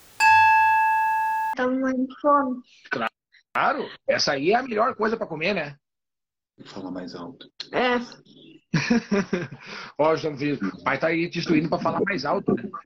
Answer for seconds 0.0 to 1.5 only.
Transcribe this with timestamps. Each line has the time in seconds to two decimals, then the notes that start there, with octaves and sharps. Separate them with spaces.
0.20 A5 G#6 E7